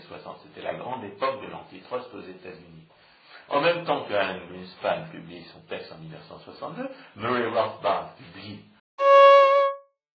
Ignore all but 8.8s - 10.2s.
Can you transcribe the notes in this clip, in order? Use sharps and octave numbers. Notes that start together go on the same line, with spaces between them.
C#5